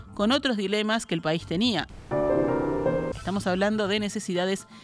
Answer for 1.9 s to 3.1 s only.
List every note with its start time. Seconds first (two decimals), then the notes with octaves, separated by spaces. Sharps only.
2.11 D2 D5
2.29 C3 E3 C5
2.48 D2 A#4
2.67 C3 E3
2.86 E2 C5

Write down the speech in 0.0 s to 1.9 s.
con otros dilemas que el país tenía.